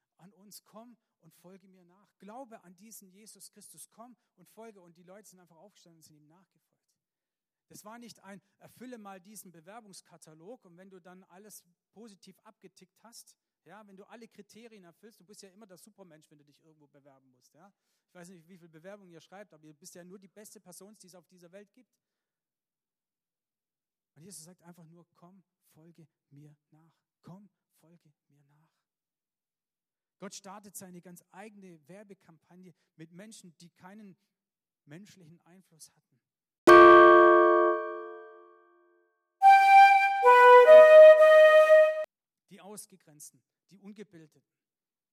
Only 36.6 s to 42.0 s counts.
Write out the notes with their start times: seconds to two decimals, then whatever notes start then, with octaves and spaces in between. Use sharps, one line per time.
36.67 F4 A4 D#5 C#6 D6 G6
39.42 G5
40.23 B4
40.65 D#5
41.18 D#5